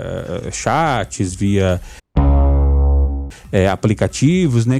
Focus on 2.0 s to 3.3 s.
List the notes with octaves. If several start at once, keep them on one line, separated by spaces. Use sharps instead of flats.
C#2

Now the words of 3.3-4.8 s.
é, aplicativos, né?